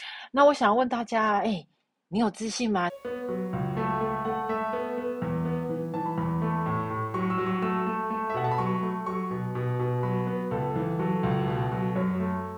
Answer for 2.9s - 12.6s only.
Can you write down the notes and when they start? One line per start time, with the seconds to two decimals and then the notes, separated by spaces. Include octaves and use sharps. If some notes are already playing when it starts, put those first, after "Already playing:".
Already playing: C#5
3.05 B3
3.29 F#3
3.53 C#2
3.77 A3 E5
4.01 A3
4.25 A3 F#5
4.49 A3 E5
4.73 B3
4.98 B3
5.22 E2
5.45 B3
5.69 E3
5.94 E3 A5
6.06 B5
6.18 E2 B5
6.42 A3
6.66 A2
6.90 A2
7.14 F#3 C#6
7.30 E6
7.38 F#3
7.46 C#6
7.62 A3 E6
7.86 A3
8.10 A3
8.30 E5
8.34 B2 F#5
8.44 A5
8.52 B5
8.58 F#3 C#6
8.83 A3
9.06 F#3 C#6
9.31 B2
9.55 B2
9.79 B2
10.03 F#3 B5
10.27 B3
10.51 C#2 A4
10.76 E3
10.99 F#3 A4
11.23 C#2
11.47 B2
11.72 F#3
11.95 F#2 C#5
12.20 A3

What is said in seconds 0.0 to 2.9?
那我想问大家，哎，你有自信吗？